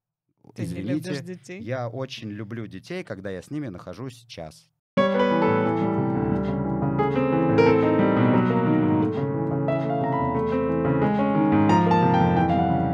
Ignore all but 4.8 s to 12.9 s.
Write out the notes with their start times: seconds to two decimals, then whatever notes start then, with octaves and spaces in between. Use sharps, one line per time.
4.97 G3 C#5
5.14 B3
5.19 B4
5.31 E3
5.42 A4
5.47 A2
5.65 E3
5.81 G3
5.98 C3
6.15 D2
6.32 G3
6.48 C#3
6.65 E3
6.82 C#3
6.98 A3 G#4
7.16 C4
7.32 E3
7.49 A2
7.58 A#4
7.66 C4 A4
7.82 D#4
7.99 G3
8.16 B2
8.34 F#3
8.50 A#3
8.66 D#3
8.83 G#2
9.00 A3
9.17 C#3
9.34 E3
9.51 C#3
9.67 E3 E5
9.84 A3
9.89 F5
10.01 C3 A#5
10.12 B5
10.18 E2
10.34 A3
10.52 C4
10.69 E3
10.85 C#3
11.02 G#3
11.19 C#4
11.35 D#3
11.52 G#2
11.69 F3 A#5
11.86 A#3 A5
12.02 C3
12.14 G5
12.20 F2
12.36 E3 G5
12.49 G3 F5
12.59 F#5
12.70 C#3